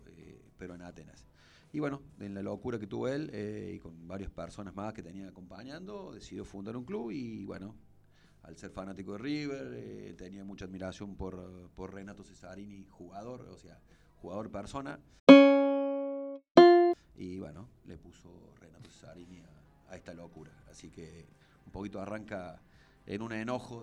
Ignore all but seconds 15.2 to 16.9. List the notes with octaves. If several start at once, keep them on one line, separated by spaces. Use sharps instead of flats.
C#4
F4